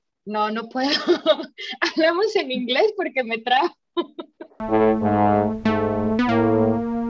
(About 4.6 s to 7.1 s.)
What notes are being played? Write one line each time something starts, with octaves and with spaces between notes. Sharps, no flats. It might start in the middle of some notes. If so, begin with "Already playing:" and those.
Already playing: A3
A2
G#2
G#2 A3
B3
A2 A#3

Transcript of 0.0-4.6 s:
no, no puedo. Hablamos en inglés porque me trajo.